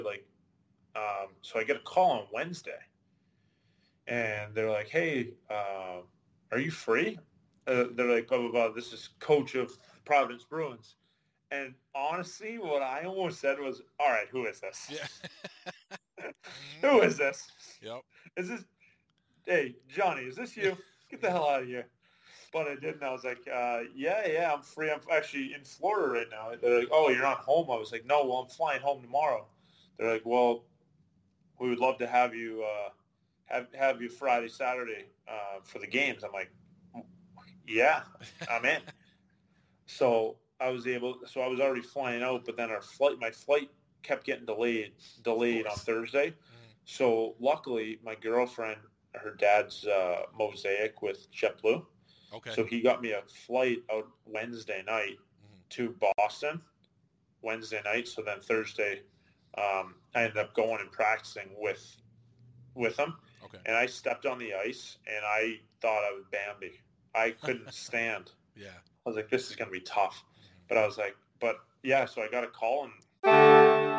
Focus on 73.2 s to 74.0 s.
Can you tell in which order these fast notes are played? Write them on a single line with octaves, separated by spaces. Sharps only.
G4 A3 D3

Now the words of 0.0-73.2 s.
Like, um, so I get a call on Wednesday, and they're like, hey, uh, are you free? Uh, they're like, blah blah blah. This is coach of Providence Bruins. And honestly, what I almost said was, all right, who is this? Yeah. who is this? Yep. Is this? Hey, Johnny, is this you? Get the hell out of here. But I didn't. I was like, uh, yeah, yeah, I'm free. I'm actually in Florida right now. They're like, oh, you're not home. I was like, no, well, I'm flying home tomorrow. They're like, well, we would love to have you uh, have have you Friday, Saturday uh, for the games. I'm like, yeah, I'm in. so I was able. So I was already flying out, but then our flight, my flight kept getting delayed, delayed on Thursday. So luckily, my girlfriend, her dad's uh, mosaic with JetBlue. Okay. So he got me a flight out Wednesday night to Boston, Wednesday night. So then Thursday, um, I ended up going and practicing with with him. Okay. And I stepped on the ice, and I thought I was Bambi. I couldn't stand. Yeah. I was like, this is going to be tough. But I was like, but yeah. So I got a call, and